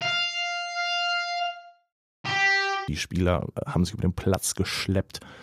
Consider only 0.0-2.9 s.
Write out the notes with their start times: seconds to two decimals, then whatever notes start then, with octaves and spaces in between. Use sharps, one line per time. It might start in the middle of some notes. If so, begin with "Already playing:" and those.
0.02 F5
2.26 G4